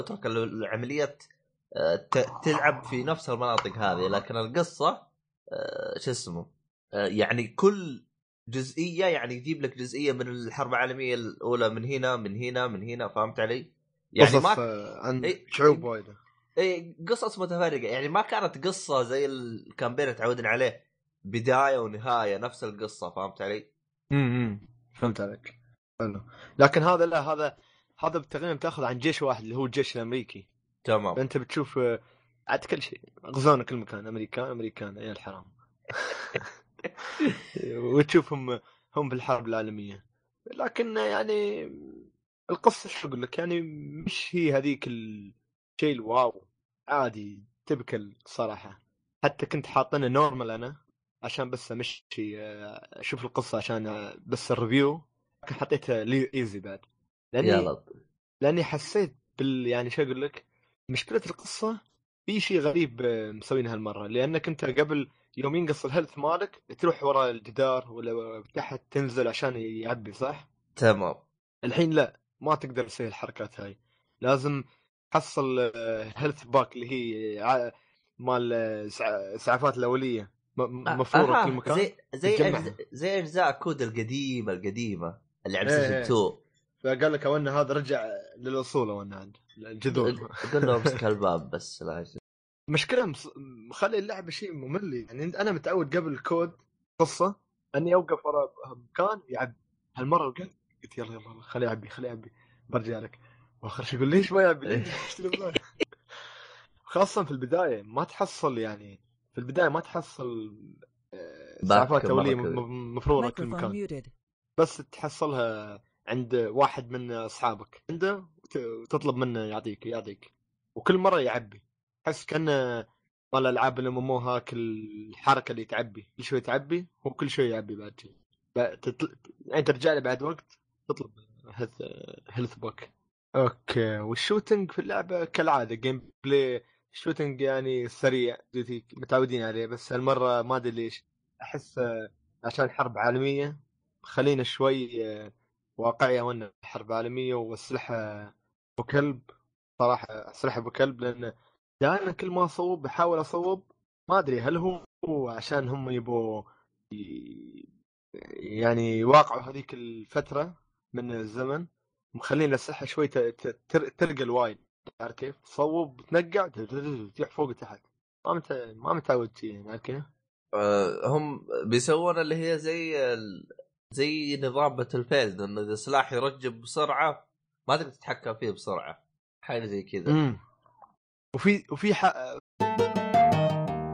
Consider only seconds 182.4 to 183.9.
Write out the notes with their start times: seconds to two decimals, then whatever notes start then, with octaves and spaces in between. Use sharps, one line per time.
182.60 A3 A4
182.78 A3 A#4
182.95 A3 D#5
183.14 D#2 F5
183.32 D#3 D#5
183.50 D#3
183.68 D#2